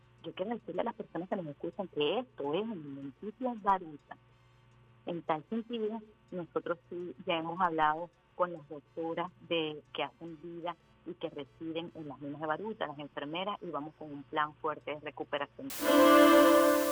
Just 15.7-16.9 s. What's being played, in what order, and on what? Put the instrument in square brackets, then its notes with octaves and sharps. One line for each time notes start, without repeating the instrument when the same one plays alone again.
[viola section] D4 E4 C5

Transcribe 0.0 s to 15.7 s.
yo quiero decirle a las personas que nos escuchan que esto es en el municipio de Baruta. En tal sentido, nosotros sí ya hemos hablado con las doctoras de que hacen vida y que residen en las minas de Baruta, las enfermeras, y vamos con un plan fuerte de recuperación